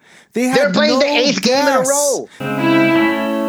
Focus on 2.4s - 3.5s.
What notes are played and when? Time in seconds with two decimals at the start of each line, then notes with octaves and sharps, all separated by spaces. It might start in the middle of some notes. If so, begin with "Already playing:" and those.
Already playing: C#3 G#3 C4
2.58 E4
2.96 A3 C#4 E4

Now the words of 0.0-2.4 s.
They had They're playing no the eighth gas. game in a row.